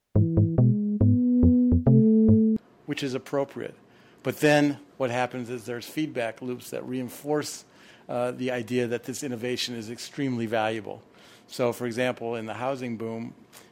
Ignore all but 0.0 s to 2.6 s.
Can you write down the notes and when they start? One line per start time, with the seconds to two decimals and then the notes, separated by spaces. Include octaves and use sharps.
0.16 G#2 E3
0.37 G#2
0.58 B2 G#3
1.01 G#2 B3
1.43 F2
1.72 F2
1.87 C3 A3
2.29 G#2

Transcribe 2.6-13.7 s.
which is appropriate. But then what happens is there's feedback loops that reinforce uh, the idea that this innovation is extremely valuable. So, for example, in the housing boom,